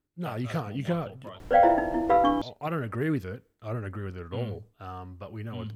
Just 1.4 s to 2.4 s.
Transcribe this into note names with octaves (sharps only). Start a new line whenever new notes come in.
B4 C5 D5 F5 G5
E4 F4 C5 E5 A#5
D#4
E4
G4 B4 F5 B5 E6
D4 C#6